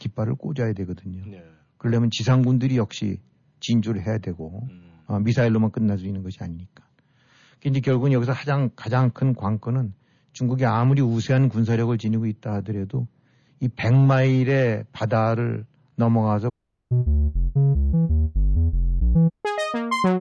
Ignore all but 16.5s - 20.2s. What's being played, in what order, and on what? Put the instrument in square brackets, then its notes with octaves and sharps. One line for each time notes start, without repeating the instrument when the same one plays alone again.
[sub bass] B2
D2
F1
C#3
C#2
E3
D#2
G1
E2
F1
A#1
E3
[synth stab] G#4
D#5
A#3
C6
F#3